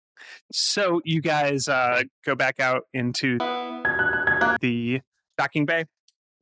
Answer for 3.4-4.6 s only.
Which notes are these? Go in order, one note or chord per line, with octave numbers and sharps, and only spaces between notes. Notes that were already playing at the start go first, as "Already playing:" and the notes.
Already playing: B3 E4 B4
G#6
F#6
F#6
G#6
A#3 F#6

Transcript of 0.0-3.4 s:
So you guys uh, go back out into